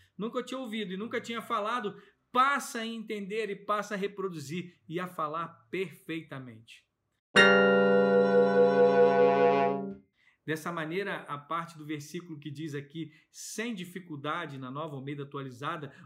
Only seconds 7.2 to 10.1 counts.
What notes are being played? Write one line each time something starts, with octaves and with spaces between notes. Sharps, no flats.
C#3 G3 B4 F6 A#6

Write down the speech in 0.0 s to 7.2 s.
nunca tinha ouvido e nunca tinha falado, passa a entender e passa a reproduzir e a falar perfeitamente.